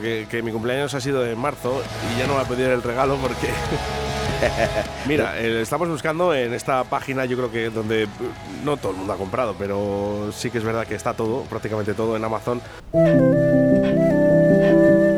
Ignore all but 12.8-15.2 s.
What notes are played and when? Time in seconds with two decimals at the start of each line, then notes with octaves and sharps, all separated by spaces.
12.94 E3 E5
13.07 D5
13.13 C3
13.19 C5
13.33 C3 D5
13.52 C4
13.71 G3
13.92 E3
13.97 E5
14.10 D4 D5
14.30 E3
14.50 G3
14.69 E4
14.88 G3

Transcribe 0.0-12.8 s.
Que, que mi cumpleaños ha sido en marzo y ya no va a pedir el regalo porque. Mira, eh, estamos buscando en esta página, yo creo que donde eh, no todo el mundo ha comprado, pero sí que es verdad que está todo, prácticamente todo en Amazon.